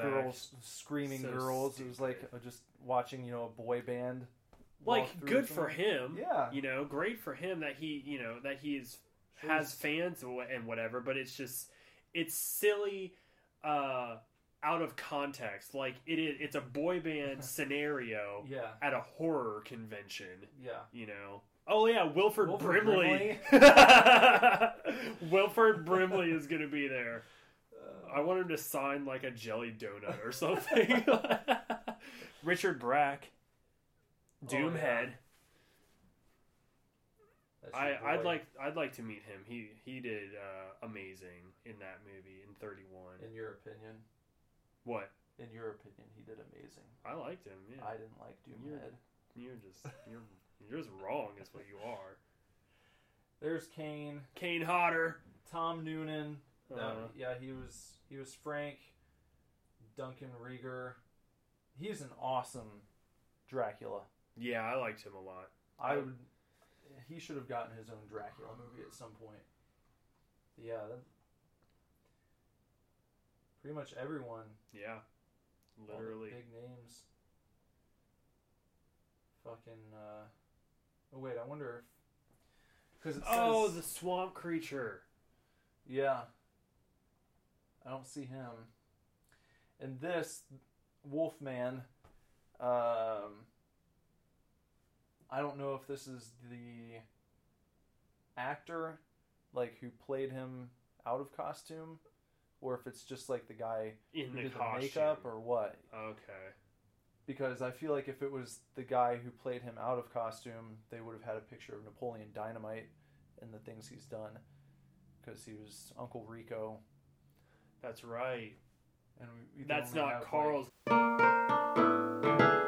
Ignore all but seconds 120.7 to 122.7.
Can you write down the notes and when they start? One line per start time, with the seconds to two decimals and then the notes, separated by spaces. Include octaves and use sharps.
120.87 A#3 D5
121.19 A#4 C5
121.49 D4
121.76 A2 B3 E4
122.23 D3 E3 D4
122.39 E4 G#4 B4 F5